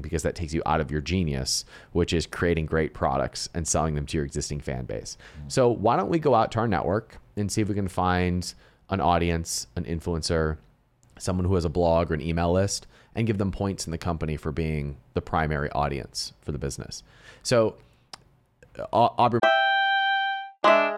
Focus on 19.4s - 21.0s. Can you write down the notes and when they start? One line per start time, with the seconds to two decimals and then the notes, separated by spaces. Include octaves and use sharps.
19.43 E5 G5
20.64 G#3 D4 E5